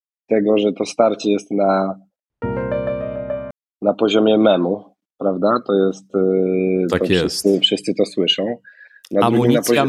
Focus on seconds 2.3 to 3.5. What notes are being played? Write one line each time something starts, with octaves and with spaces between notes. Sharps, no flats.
C2 A#2 G3 A#4
C5
D5
D5
D#5
D5
D5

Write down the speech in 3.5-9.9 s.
na poziomie memu, prawda? To jest. Y, tak to jest. Wszyscy, wszyscy to słyszą. Na Amunicja poziom...